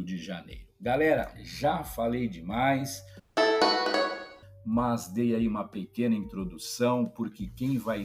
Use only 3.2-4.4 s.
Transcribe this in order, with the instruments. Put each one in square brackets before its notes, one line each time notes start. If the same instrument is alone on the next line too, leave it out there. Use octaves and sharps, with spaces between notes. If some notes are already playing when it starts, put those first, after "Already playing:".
[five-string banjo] E4 A4
F#4 B4
B4
C#5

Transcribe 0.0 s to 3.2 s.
de Janeiro. Galera, já falei demais,